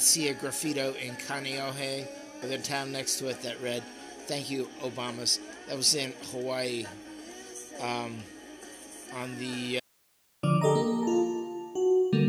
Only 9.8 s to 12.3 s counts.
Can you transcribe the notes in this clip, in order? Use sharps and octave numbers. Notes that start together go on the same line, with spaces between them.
D3 F3 D5 D6
G4 A4 D#5 A#5
A#3
F4 A5
F#4
D3 G3 A3 A#3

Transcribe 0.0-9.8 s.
see a graffito in Kaneohe with a town next to it that read, Thank you, Obamas. That was in Hawaii um, on the